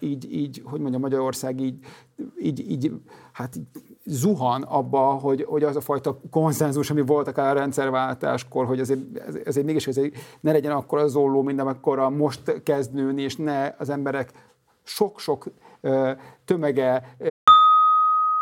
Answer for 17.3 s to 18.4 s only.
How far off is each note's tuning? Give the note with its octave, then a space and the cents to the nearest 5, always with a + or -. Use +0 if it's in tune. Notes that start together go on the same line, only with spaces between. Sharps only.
D#6 +15